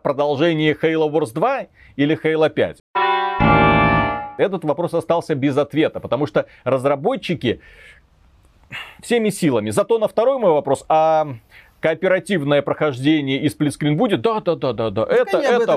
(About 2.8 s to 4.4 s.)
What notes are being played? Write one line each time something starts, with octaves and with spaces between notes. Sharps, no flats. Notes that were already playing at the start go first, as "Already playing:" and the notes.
G3 F#4 B5
A1 D#2 C3 A#3 D4 G#5 F6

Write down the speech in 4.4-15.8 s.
Этот вопрос остался без ответа, потому что разработчики всеми силами. Зато на второй мой вопрос, а кооперативное прохождение и сплитскрин будет? Да, да, да, да, да. это, это